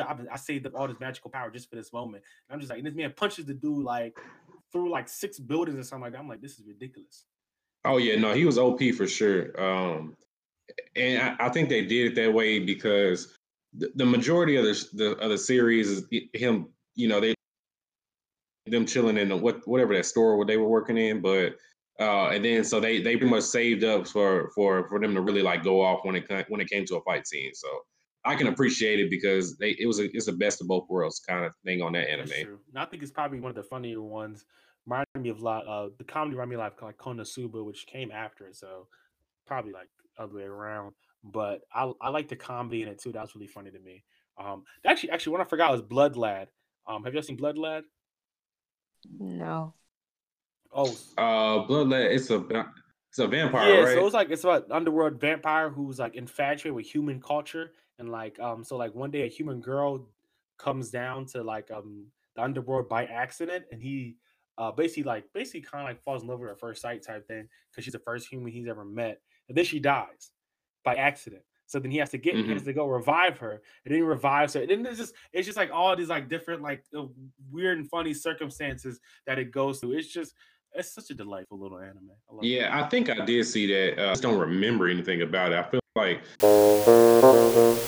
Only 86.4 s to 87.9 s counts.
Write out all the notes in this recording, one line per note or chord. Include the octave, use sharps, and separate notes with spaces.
G#2
A#2
C3
A#2
A#2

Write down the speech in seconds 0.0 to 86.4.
like I, I saved up all this magical power just for this moment. And I'm just like and this man punches the dude like through like six buildings or something like that. I'm like this is ridiculous. Oh yeah, no, he was OP for sure. Um, and I, I think they did it that way because the, the majority of the, the of the series is him. You know, they them chilling in the, what whatever that store where they were working in, but uh, and then so they they pretty much saved up for for for them to really like go off when it when it came to a fight scene. So I can appreciate it because they it was a it's a best of both worlds kind of thing on that anime. And I think it's probably one of the funnier ones. Reminded me of a lot. Uh, the comedy reminded me of like, like Konosuba, which came after it, so probably like other way around. But I I like the comedy in it too. That was really funny to me. Um, actually, actually, one I forgot was Blood Lad. Um, have you seen Blood Lad? No. Oh, Uh, Blood Lad, it's a it's a vampire, yeah. right? So it's like it's about an underworld vampire who's like infatuated with human culture, and like um, so like one day a human girl comes down to like um the underworld by accident, and he uh basically like basically kind of like falls in love with her first sight type thing because she's the first human he's ever met, and then she dies by accident. So then he has to get he has to go revive her, and then he revives her. And then there's just it's just like all these like different like uh, weird and funny circumstances that it goes through. It's just it's such a delightful little anime. I love it. Yeah, I think I did see that. Uh, I just don't remember anything about it. I feel like,